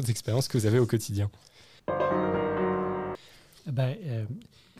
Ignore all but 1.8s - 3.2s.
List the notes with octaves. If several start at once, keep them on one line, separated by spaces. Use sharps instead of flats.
G1 C5
C5
F#2 D#4
A#4
G1 A#4
F#3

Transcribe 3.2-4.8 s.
Ben, euh,